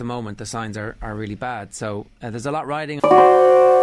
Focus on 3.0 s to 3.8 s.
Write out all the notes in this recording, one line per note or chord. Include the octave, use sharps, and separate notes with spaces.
D5
F#4
C5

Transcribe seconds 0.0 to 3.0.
moment, the signs are, are really bad. So uh, there's a lot riding